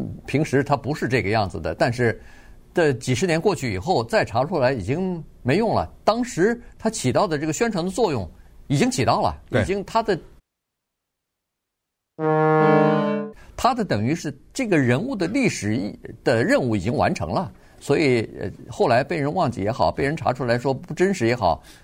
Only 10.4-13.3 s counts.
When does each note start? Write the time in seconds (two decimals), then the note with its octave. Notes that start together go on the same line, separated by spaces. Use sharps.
12.19 D#3
12.60 D3 G#3